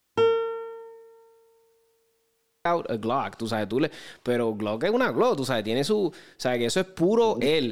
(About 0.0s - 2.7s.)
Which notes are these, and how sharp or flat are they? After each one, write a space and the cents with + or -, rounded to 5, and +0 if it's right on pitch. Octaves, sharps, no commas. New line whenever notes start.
A#4 -40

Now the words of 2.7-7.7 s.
out a Glock, tú sabes, tú le, pero Glock es una Glock, tú sabes, tiene su, sabes que eso es puro él,